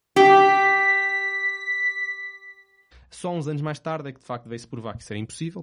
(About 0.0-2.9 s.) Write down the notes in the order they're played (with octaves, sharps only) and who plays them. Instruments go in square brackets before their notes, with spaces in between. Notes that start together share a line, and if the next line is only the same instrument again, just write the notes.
[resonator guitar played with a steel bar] G4 [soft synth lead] B6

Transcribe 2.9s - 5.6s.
Só uns anos mais tarde é que de facto veio-se provar que isso era impossível,